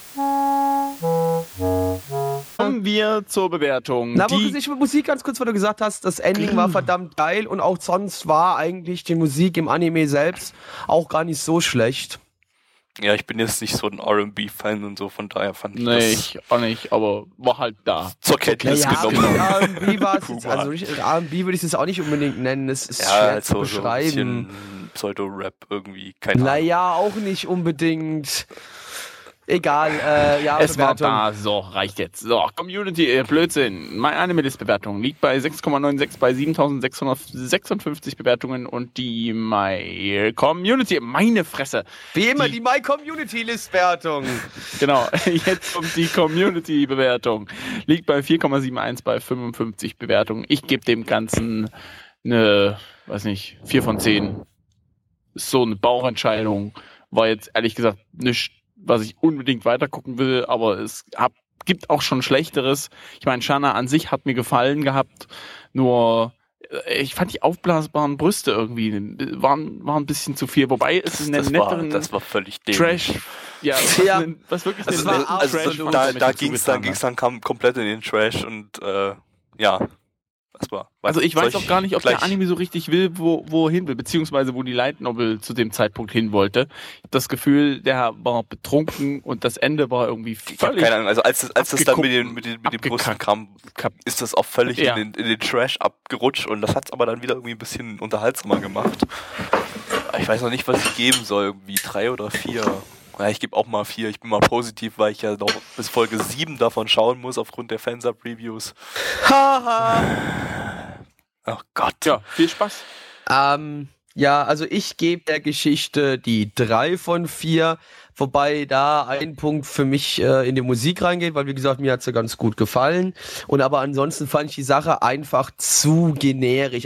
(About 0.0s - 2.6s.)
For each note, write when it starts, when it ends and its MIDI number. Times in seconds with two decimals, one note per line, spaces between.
0.17 0.93 61
1.02 1.38 52
1.55 1.94 42
2.07 2.37 49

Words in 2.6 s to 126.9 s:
Kommen wir zur Bewertung. Na, Die- sich mit Musik ganz kurz, weil du gesagt hast, das Ending war verdammt geil und auch sonst war eigentlich die Musik im Anime selbst auch gar nicht so schlecht. Ja, ich bin jetzt nicht so ein R&B-Fan und so, von daher fand ich nee, das ich auch nicht, aber war halt da. zur Kenntnis Naja, genommen. R&B war es jetzt, also R&B würde ich es auch nicht unbedingt nennen, das ist Ja, schwer halt zu so, so ein beschreiben. bisschen Pseudo-Rap irgendwie, keine Ahnung. naja, auch nicht unbedingt. Egal, äh, ja, Es war Bewertung. da, so, reicht jetzt. So, Community, äh, Blödsinn. Meine Anime-List-Bewertung liegt bei 6,96 bei 7656 Bewertungen und die My Community, meine Fresse. Wie immer, die- die My Community List-Wertung. Genau, jetzt kommt die Community-Bewertung. Liegt bei 4,71 bei 55 Bewertungen. Ich gebe dem Ganzen eine, weiß nicht, 4 von 10. Ist so eine Bauchentscheidung. War jetzt ehrlich gesagt nicht, was ich unbedingt weitergucken will, aber es hab, gibt auch schon Schlechteres. Ich meine, Shana an sich hat mir gefallen gehabt, nur äh, ich fand die aufblasbaren Brüste irgendwie waren, waren ein bisschen zu viel. Wobei es Das, eine das, war, netteren das war völlig dämlich. Trash. Ja, was, Ja. denn- was wirklich Also, den also Trash da, da ging es dann, ging's dann kam komplett in den Trash und äh, ja, war. Also ich weiß auch gar nicht, ob der Anime so richtig will, wo, wo hin will, beziehungsweise wo die Light Novel zu dem Zeitpunkt hin wollte. Ich das Gefühl, der war betrunken und das Ende war irgendwie Ich völlig keine Ahnung, also als, das- als das dann mit den, mit den, mit Brüsten abgekackt. kam, ist das auch völlig Ja. in, den, in den Trash abgerutscht und das hat es aber dann wieder irgendwie ein bisschen unterhaltsamer gemacht. Ich weiß noch nicht, was ich geben soll, irgendwie drei oder vier. Ja, ich gebe auch mal vier. Ich bin mal positiv, weil ich ja noch bis Folge 7 davon schauen muss, aufgrund der Fansub-Reviews. Haha. Oh Gott. Ja, viel Spaß. Ähm, ja, also ich gebe der Geschichte die drei von vier, wobei da ein Punkt für mich äh, in die Musik reingeht, weil wie gesagt, mir hat sie ganz gut gefallen. Und aber ansonsten fand ich die Sache einfach zu generisch.